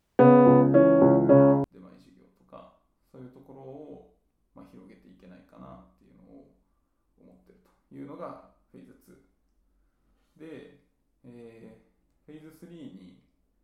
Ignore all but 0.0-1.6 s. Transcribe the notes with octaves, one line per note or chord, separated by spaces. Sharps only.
C#3 B3
C#2
E3 C#4
C#2
C#3 C#4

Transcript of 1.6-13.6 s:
出前授業とかそういうところを、まあ、広げていけないかなっていうのを思ってるというのがフェーズ 2で、えー フェーズ3に、